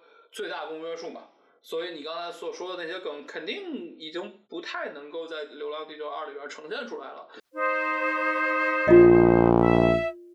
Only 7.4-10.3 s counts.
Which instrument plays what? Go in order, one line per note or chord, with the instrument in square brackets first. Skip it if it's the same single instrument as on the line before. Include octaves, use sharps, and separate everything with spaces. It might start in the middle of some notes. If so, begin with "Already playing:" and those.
[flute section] D#4 C5
[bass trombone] A#1 [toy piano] F4 D#5
[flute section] E5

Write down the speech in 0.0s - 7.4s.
最大公约数嘛。所以你刚才所说的那些梗，肯定已经不太能够在《流浪地球二》里边呈现出来了。